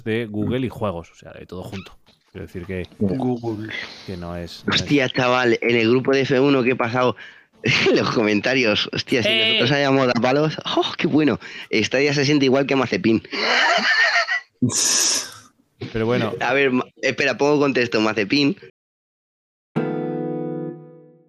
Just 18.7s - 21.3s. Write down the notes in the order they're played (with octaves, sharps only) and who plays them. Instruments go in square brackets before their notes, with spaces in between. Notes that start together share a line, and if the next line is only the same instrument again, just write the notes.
[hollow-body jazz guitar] D#3 F3 A3 B3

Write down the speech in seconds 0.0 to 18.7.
de Google y juegos, o sea, de todo junto. Quiero decir que, Google. que no es. no es- Hostia, chaval, en el grupo de F1 que he pasado en los comentarios, hostia, si Eh. nosotros hayamos dado palos, ¡oh, qué bueno! Stadia se siente igual que Mazepin. Pero bueno, A ver, espera, pongo contexto. Mazepin,